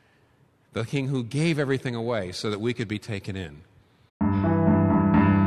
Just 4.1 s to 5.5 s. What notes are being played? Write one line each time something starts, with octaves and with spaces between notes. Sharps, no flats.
G2
E3
G2
G2
G2